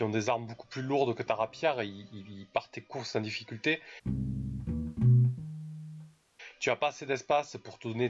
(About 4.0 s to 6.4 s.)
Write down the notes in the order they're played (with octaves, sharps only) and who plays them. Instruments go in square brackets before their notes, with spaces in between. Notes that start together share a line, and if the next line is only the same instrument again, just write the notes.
[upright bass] C2 G#2
D#2 E3
B2 A3
D#3